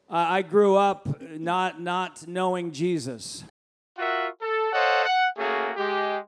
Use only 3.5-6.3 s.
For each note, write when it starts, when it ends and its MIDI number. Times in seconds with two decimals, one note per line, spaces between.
3.98 4.27 65
3.98 4.27 66
3.98 4.27 70
3.98 4.27 76
3.98 4.27 78
4.42 4.72 69
4.73 5.04 69
4.73 5.04 72
4.73 5.04 73
4.73 5.04 75
4.73 5.04 77
4.73 5.04 78
5.05 5.26 78
5.37 5.70 57
5.37 5.70 58
5.37 5.70 61
5.37 5.70 66
5.37 5.70 68
5.77 6.17 56
5.77 6.17 67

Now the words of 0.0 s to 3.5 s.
I grew up not, not knowing Jesus.